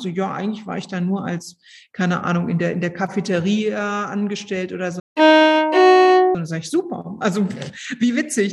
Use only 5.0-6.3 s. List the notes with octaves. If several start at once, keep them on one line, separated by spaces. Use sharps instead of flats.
D#4
F#4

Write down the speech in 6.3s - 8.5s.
Und dann sage ich, super. Also, wie witzig.